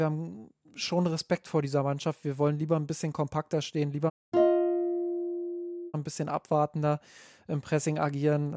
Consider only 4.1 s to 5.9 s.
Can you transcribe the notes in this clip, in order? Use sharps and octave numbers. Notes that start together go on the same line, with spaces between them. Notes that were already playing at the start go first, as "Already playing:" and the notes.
F4 D#5